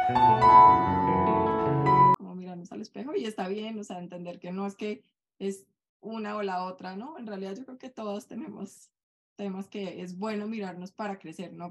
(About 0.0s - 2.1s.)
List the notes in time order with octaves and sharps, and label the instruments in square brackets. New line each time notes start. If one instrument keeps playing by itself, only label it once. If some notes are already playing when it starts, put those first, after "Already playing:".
Already playing: [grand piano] F#5
[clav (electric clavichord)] B2
[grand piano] A5
[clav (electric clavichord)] A3
[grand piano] B5
[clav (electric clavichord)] E4
F#2
F#2
E3
A3
E4
C#3
[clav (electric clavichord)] F#3 [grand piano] B5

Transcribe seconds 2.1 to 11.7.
Como mirarnos al espejo y está bien, o sea, entender que no es que es una o la otra, ¿no? En realidad yo creo que todos tenemos temas que es bueno mirarnos para crecer, ¿no?